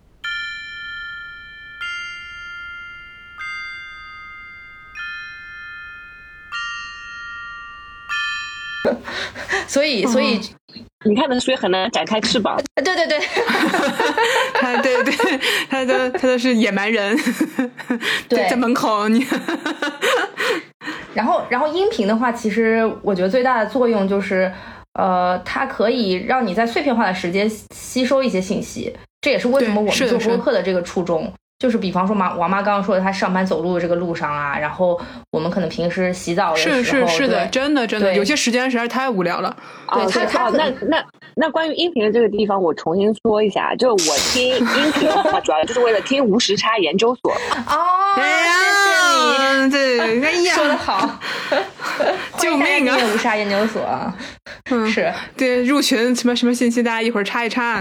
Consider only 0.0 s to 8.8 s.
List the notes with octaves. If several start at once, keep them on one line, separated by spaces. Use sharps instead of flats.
F6 A6 D7 G7
F6 C7 F7
D#6 G6 C7
F6 A6 D#7
D6 F6 A#6 F7
D6 F6 A6 D#7 G7